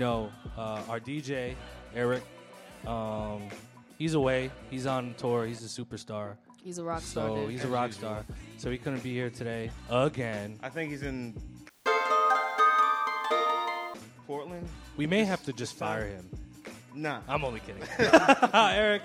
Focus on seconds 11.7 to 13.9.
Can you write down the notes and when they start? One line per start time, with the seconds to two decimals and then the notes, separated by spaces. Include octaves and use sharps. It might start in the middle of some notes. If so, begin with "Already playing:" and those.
11.86 A4 C5 D#5 F5
12.05 F5
12.10 D#5
12.30 G5
12.35 F5
12.58 A4 C5 D#5 D#6
12.78 D#6
12.82 D6
13.07 C6
13.24 A5
13.31 F4 A#4 D#5 A#5
13.49 A#5
13.67 C6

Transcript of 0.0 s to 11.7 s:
know, uh, our DJ Eric, um, he's away. He's on tour. He's a superstar. He's a rock star. So dude. he's a rock usual. star. So he couldn't be here today again. I think he's in